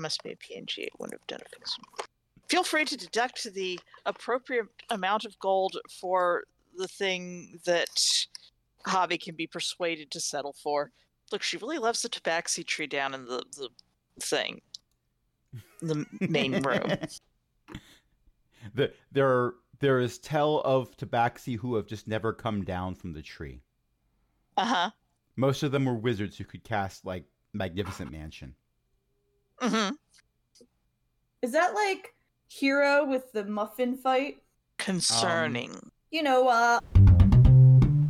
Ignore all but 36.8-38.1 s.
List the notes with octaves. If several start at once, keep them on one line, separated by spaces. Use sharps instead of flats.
G2
F2
G2
B2
C3
D3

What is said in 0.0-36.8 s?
must be a PNG. It wouldn't have done fix. Feel free to deduct the appropriate amount of gold for the thing that Hobby can be persuaded to settle for. Look, she really loves the tabaxi tree down in the, the thing. The main room. The, there, there is tell of tabaxi who have just never come down from the tree. Uh huh. Most of them were wizards who could cast like magnificent mansion. hmm Is that like Hero with the muffin fight? Concerning. You know, uh,